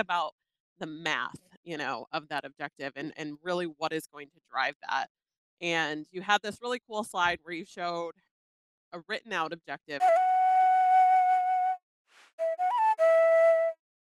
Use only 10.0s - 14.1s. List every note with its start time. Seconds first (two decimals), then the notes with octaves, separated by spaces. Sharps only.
10.01 F#5
10.08 E5
10.16 F#5
12.40 E5
12.58 F#5
12.71 B5
12.78 A5
12.99 E5